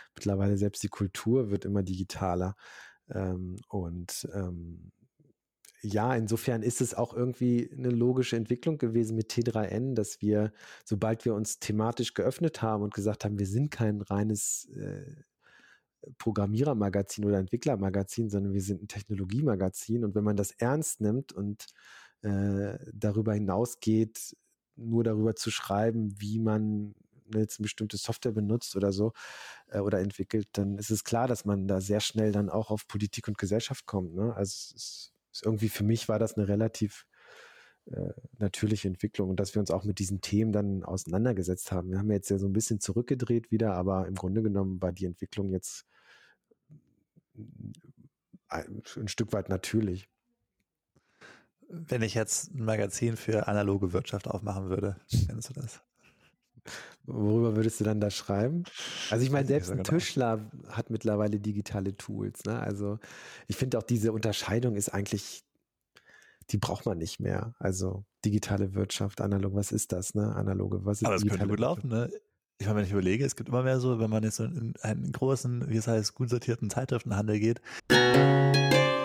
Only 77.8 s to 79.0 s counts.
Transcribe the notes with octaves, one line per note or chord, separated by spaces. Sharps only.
B2 F#4 G#5 A#5
C#3
G#5
C5 D5